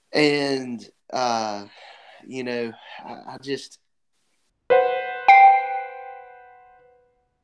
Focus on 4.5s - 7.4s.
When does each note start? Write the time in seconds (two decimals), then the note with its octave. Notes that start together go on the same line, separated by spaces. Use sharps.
4.70 B4 C5 F#5
5.28 G5 C7